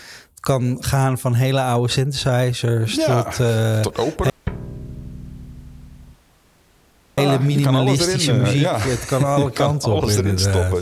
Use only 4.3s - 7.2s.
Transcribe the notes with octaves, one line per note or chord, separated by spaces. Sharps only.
D1 B1 B2